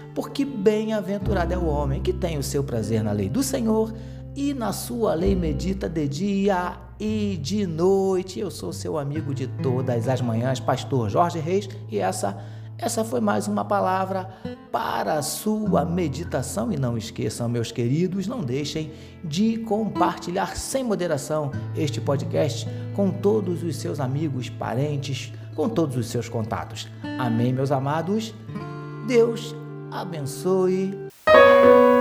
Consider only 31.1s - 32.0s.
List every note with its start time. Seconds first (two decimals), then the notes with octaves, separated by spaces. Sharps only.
31.27 D#5
31.33 B3 C#5
31.63 B3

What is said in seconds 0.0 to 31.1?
Porque bem-aventurado é o homem que tem o seu prazer na lei do Senhor e na sua lei medita de dia e de noite. Eu sou seu amigo de todas as manhãs, pastor Jorge Reis, e essa essa foi mais uma palavra para a sua meditação e não esqueçam, meus queridos, não deixem de compartilhar sem moderação este podcast com todos os seus amigos, parentes, com todos os seus contatos. Amém, meus amados. Deus abençoe